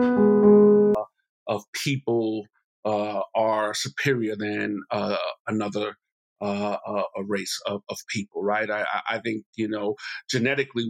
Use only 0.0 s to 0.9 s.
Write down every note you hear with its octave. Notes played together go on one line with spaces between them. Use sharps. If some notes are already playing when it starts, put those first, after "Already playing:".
Already playing: B3
G#3
G#3